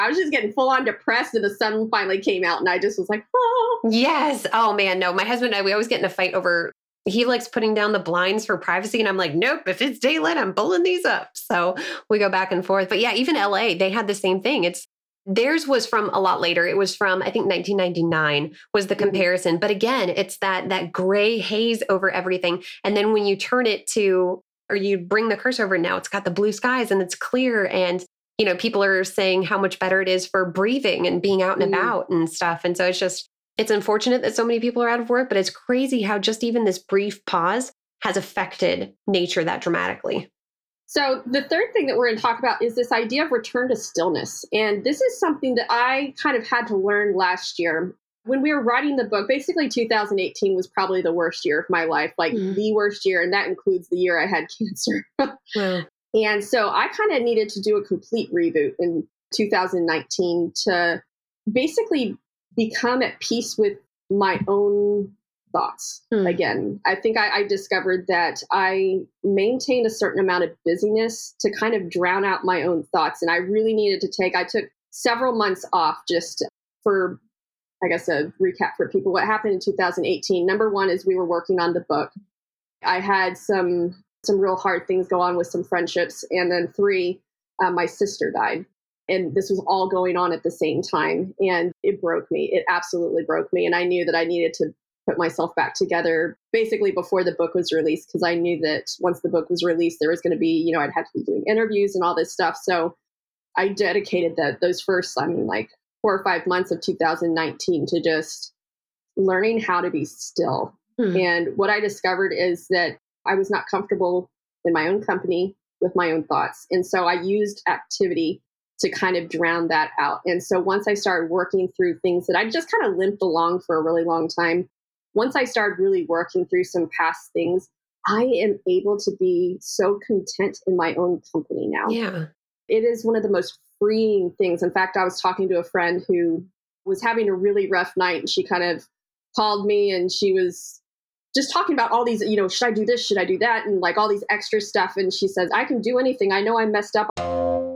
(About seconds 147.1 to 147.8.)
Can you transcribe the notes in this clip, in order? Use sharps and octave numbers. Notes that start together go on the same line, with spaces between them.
F2